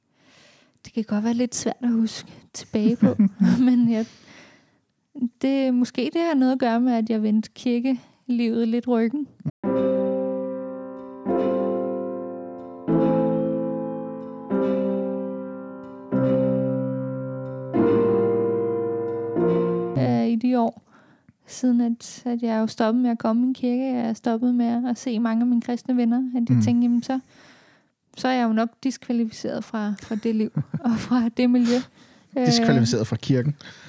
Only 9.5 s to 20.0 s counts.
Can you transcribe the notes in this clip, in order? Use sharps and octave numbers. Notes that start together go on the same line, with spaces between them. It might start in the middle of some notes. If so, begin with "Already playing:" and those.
G3 C4 G4
G3 C4 F4 A4
E3 A3 C4
G3 C4 G4
C3 G3 C4 G4
A2 G3 A#3 D4 F4
F3 A#3 F4 A#4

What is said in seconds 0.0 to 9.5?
det kan godt være lidt svært at huske tilbage på, men jeg, det, måske det har noget at gøre med, at jeg vendte kirkelivet lidt ryggen Mm.